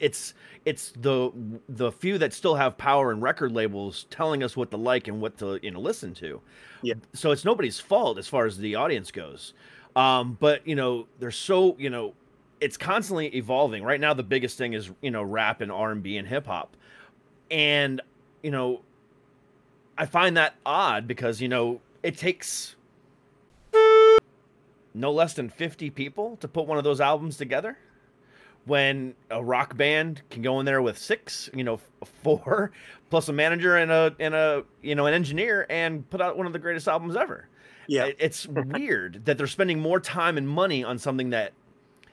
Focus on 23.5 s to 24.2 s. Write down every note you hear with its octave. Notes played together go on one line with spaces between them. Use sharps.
A4